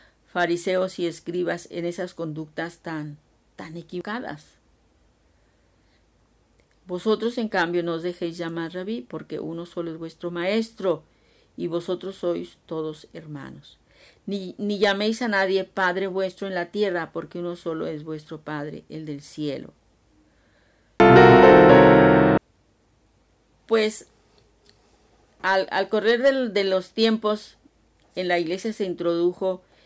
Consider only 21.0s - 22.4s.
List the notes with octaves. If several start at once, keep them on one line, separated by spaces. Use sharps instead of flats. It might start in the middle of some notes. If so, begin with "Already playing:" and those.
Already playing: C2 F4 A4
C3
F#4 A#4
C3
A4 C5
D#3
C3 A#4 C#5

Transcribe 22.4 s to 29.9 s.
pues al, correr de, los tiempos en la iglesia se introdujo